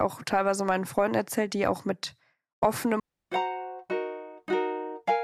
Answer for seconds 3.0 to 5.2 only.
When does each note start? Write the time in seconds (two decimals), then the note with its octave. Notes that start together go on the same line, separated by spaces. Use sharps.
3.31 F#4 C5 F#5 A#5
3.90 D#4 F#4 A#4
4.48 D#4 F#4 A#4
5.07 A#4 F5 G#5